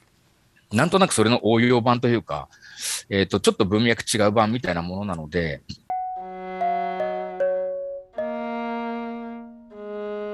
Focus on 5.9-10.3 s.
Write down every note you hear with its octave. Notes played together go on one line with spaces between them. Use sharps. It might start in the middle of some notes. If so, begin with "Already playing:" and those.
Already playing: F#5
F#3
F5
D#5
C#5
A#3 D#5
G#3